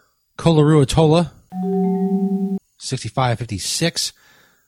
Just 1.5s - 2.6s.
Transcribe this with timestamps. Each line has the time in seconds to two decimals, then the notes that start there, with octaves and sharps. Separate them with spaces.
1.52 F#3
1.63 G4
1.73 F#3
1.84 A3
1.95 G3